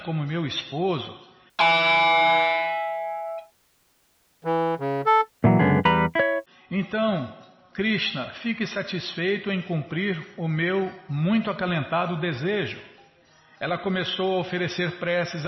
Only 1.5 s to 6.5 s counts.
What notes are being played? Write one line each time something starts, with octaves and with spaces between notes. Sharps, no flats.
E5 G#5
E3
C#3
A4
A#2 E3 F#3
C#2 F#2 D3 B3 G#4
E2 G3 B4 A#5
E4 C#5